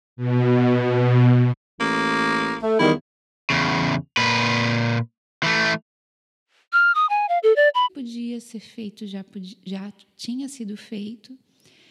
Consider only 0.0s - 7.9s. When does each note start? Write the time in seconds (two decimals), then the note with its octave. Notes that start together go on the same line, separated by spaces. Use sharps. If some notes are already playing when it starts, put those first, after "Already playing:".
0.17 B2
1.80 A1 A#3
2.62 A3
2.79 E2 D#3 G3 E4
3.50 E2 C#3
4.17 A#2 B4
5.43 E3 A3
6.73 F6
6.95 D#6
7.09 G#5
7.29 F5
7.43 A4
7.56 D5
7.74 B5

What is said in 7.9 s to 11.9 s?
podia ser feito já, podia, já tinha sido feito.